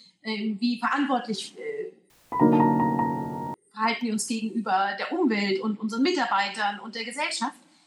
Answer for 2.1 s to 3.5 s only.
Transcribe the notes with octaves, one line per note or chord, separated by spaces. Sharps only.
B5
D3 F#3 A#3 D#4 A#5
A5
A#5
A#5
A#5